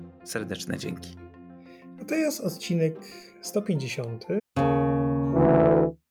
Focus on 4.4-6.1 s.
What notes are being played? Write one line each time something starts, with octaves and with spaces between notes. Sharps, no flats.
D#2 C#3
D2 E3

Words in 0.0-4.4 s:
Serdeczne dzięki. To jest odcinek 150.